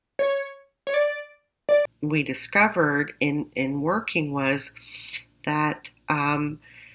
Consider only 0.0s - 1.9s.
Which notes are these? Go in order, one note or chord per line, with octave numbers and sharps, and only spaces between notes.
C#5
C#5
D5
D5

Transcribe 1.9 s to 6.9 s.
we discovered in, in working was that um,